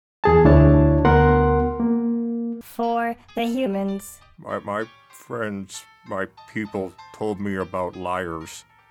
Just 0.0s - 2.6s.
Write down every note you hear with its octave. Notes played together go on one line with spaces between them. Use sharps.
E2 G#4 A5
D2 D4 E4 C#5 A5
D2 B3 A#4 F#5 C6
A#3